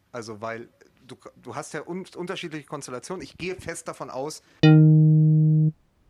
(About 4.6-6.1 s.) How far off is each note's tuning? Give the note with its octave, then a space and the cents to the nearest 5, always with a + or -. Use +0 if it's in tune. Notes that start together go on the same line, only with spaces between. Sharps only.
D#3 -5